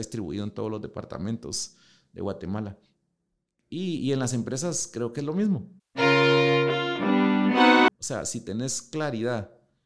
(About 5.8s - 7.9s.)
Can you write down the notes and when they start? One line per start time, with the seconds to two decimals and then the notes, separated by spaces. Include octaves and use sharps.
5.97 C#3 F4 A#4
6.66 F4
7.02 G3 B3 D4
7.54 B3 C4 D#4 F#4 B4 F#5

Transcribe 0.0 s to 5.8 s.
distribuido en todos los departamentos de Guatemala. Y, y en las empresas creo que es lo mismo.